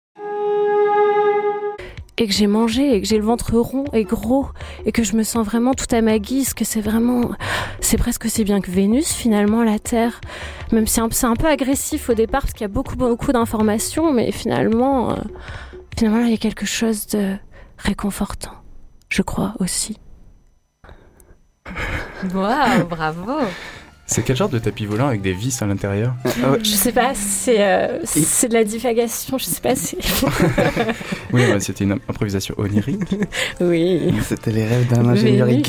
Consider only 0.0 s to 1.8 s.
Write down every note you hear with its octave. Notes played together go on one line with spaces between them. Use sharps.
G#4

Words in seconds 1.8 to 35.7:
et que j'ai mangé et que j'ai le ventre rond et gros et que je me sens vraiment tout à ma guise, que c'est vraiment, c'est presque aussi bien que Vénus finalement la Terre, même si c'est un, peu agressif au départ parce qu'il y a beaucoup beaucoup d'informations, mais finalement, euh, finalement il y a quelque chose de réconfortant, je crois aussi. Waouh, bravo. C'est quel genre de tapis volant avec des vis à l'intérieur Ah ouais. Je sais pas, c'est euh, c'est de la divagation, je sais pas si. Oui, ouais, c'était une improvisation onirique. oui. C'était les rêves d'un ingénieur Vénus.